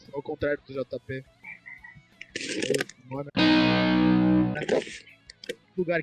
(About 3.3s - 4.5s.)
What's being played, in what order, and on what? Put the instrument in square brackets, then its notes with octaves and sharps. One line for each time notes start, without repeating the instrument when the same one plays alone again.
[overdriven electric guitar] B1 D#4